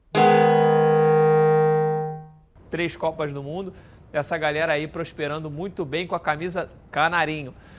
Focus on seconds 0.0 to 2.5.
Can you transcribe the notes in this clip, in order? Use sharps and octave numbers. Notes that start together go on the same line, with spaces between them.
D#3 G#3 B3